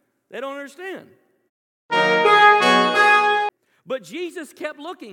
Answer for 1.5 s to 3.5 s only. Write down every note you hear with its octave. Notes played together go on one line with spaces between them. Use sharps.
D#3 F#3 A#3 D#4 A#4
G#4
B2 F#3 B3 D#4 F#4
G#4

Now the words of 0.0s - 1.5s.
They don't understand.